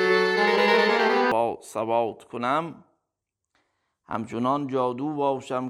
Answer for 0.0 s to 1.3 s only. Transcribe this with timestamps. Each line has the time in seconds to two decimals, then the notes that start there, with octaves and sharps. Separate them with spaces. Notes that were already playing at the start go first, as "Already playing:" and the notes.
Already playing: F#3 A4
0.37 G#3 A4
0.47 A#4
0.53 G3
0.57 G#3 B4
0.68 A#4
0.73 A3
0.78 G#3 A4
0.89 A#3 G#4
0.99 A3 G4
1.09 B3 G4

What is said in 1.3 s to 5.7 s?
ثبات کنم همچون آن جادو باشم